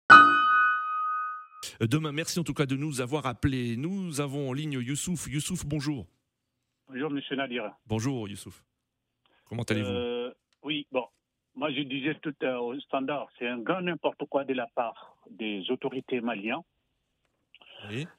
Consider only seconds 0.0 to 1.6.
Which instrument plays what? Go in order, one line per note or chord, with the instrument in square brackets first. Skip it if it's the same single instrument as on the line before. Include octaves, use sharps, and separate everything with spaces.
[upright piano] D#6 F#6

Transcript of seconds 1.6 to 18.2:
euh, demain. Merci en tout cas de nous avoir appelés. Nous avons en ligne Youssouf. Youssouf, bonjour. Bonjour, monsieur Nadir. Bonjour Youssouf. Comment allez-vous? Euh, oui, bon, moi je disais tout euh, au standard, c'est un grand n'importe quoi de la part des autorités maliennes. Oui.